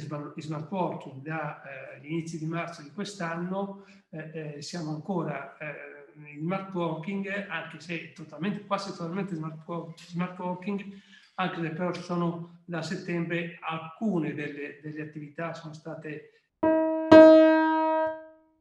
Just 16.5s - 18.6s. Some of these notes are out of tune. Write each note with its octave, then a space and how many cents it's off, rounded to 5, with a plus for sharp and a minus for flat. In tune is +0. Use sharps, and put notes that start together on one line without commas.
D#4 +40
D#4 +30